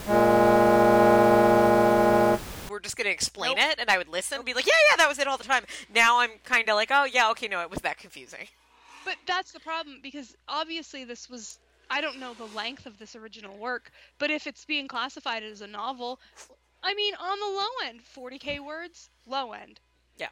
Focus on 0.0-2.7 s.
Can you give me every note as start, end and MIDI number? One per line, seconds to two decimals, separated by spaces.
0.07 2.34 46
0.07 2.34 56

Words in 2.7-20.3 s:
were just going to explain nope. it and I would listen and be like, yeah, yeah, that was it all the time. Now I'm kind of like, oh, yeah, okay, no, it was that confusing. But that's the problem because obviously this was. I don't know the length of this original work, but if it's being classified as a novel, I mean, on the low end, 40k words, low end. Yeah.